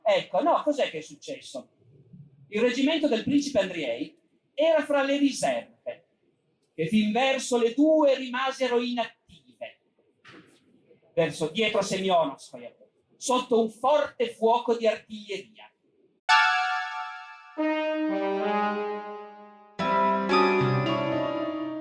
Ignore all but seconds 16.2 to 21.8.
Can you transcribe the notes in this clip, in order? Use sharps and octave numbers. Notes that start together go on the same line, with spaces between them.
F#5 A5 D6 E6 F6 G#6
D#4
G3
G#3
G3 C4 E4 B4
C#4 D4 F#4 D#6
C3
E4 C#6 F7
D#4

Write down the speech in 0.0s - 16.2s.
Ecco, no, cos'è che è successo? Il reggimento del principe Andrei era fra le riserve, che fin verso le due rimasero inattive verso dietro Semionovskaya, sotto un forte fuoco di artiglieria.